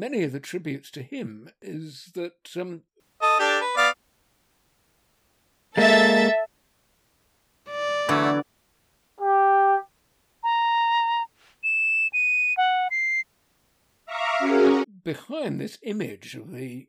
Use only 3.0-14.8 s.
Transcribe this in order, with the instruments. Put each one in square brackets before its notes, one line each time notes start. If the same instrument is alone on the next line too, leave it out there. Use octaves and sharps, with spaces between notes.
[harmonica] A4 D#5
D4 G4 A4
B4
B3 D5 F5
[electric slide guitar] G#3 A#3 [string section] A4 E5 A6
[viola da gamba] D5
[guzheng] D3 B3 [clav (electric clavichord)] E3 F#3 [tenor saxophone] A3
[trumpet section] G4
[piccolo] A#5
E7
D#7
F#5
C7
[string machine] E5 F5 A#5 C#6 D6
C#4 F#4 G#4 A#4